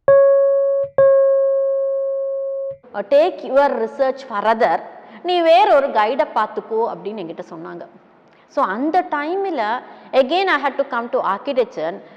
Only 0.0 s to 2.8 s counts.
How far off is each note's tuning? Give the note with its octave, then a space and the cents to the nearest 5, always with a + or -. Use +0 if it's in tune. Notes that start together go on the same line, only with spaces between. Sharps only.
C#5 -5
C#5 -30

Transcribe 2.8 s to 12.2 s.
take your research further நீ வேற ஒரு கைடை பார்த்துக்கோ அப்படின்னு என்கிட்ட சொன்னாங்க. ஸோ அந்த டைமில் again I had to come to architecture